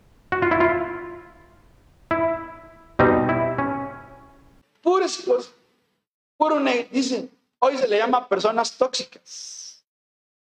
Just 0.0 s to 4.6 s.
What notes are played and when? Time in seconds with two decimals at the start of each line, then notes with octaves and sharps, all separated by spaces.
0.32 F#4
0.42 F4
0.51 E4
0.60 F4
2.11 E4
2.99 B2 G3 C4 D#4
3.29 E4
3.58 C#4